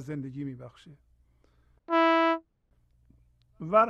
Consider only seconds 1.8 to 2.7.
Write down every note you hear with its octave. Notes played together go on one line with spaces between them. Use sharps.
E4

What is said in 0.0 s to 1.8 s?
زندگی میبخشه.